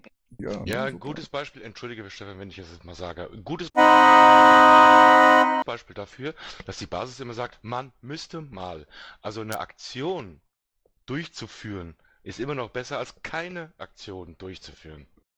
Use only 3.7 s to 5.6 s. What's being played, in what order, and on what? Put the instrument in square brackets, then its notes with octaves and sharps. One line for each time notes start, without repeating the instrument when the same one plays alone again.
[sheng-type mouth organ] C4 D#4 D#5 F#5 B5